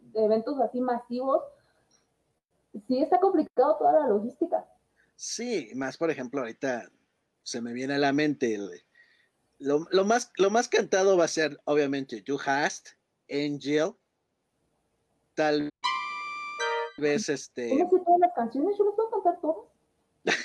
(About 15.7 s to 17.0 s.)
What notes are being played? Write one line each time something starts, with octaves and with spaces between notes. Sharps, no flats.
B5 C6 D6
A#4 D5 D#5 G6 B6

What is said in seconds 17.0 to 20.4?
vez este. ¿Cómo sé todas las canciones? ¿Yo las puedo cantar todas?